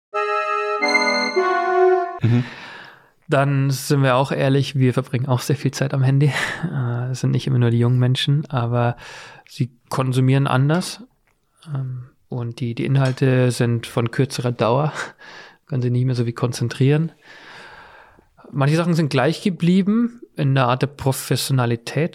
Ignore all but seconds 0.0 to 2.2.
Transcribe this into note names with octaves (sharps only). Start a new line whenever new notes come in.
G#4 D#5 E6
G#3 B3 D4 C7
F4 F#4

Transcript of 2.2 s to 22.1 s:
Mhm. Dann sind wir auch ehrlich, wir verbringen auch sehr viel Zeit am Handy. Äh, es sind nicht immer nur die jungen Menschen, aber sie konsumieren anders. Ähm, und die, die Inhalte sind von kürzerer Dauer, können sie nicht mehr so wie konzentrieren. Manche Sachen sind gleich geblieben in der Art der Professionalität.